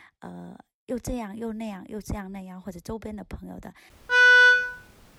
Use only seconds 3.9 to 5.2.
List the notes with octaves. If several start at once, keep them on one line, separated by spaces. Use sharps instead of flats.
B4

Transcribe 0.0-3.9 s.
呃。又这样又那样又这样那样，或者周边的朋友的，